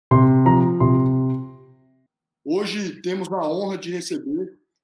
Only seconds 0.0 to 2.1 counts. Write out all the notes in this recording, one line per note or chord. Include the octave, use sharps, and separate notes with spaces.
C3 C6
F3 A#5
C3 C6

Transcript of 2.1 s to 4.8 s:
Hoje temos a honra de receber